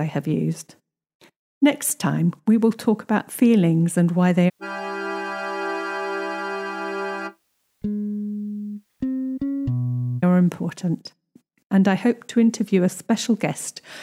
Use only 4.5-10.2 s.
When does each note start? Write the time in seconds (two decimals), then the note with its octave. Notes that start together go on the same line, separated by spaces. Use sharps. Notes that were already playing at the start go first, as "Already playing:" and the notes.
4.62 G3 E4 G4 G#5 F6 G6
7.84 G#3
9.02 C4
9.41 C#4
9.67 B2